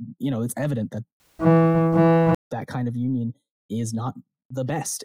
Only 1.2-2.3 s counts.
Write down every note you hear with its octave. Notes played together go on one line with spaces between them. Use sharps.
E3
E3